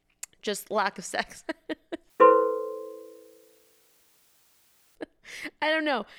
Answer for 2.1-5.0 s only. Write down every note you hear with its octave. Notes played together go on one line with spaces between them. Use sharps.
E4 A4 B4 C5 C6